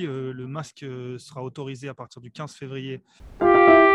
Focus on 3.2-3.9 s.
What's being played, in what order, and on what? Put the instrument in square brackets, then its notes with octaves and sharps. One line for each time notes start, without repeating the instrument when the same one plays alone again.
[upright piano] F4 F5 [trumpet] G4
[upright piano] F4 F5
E4 E5